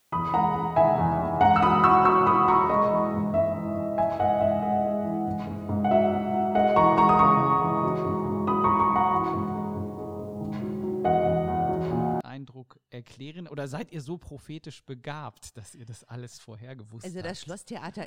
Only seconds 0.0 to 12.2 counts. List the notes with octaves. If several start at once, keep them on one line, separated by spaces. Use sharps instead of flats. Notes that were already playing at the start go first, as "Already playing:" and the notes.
E2 B5 D#6
G#3 F#5 A#5
G#3
D#3 E5 G#5
E2
E2
G#2 F#5 A#5
E6
F#3 B5 D#6
F#3 C#6 E6
F#3 C#6 E6
F#3 B5 D#6
F#3 A#5 C#6
G#3 D#5
E3
G#2
G#2 E5
E3
E3
E3 E5 G#5
G#2 D#5 F#5
G#2 E5
G#3 D#5
G#3
E3
G#2
G#2
G#2
F#5
F#3 E5
F#3
F#3
G#3 D#5 F#5
E3 A#5 C#6
G#3 A#5 C#6
D#6
C#3 A#5 C#6
G#3
E3
F#3
G#2
G#2
F#3 B5 D#6
A#5 C#6
F#3
A#5 C#6
F#3
F#5 A#5
E3
G#2
G#3
G#2
G#3
G#2
D#3
F#3
F#3
E2 D#5 F#5
E2
E2
F#3
A#2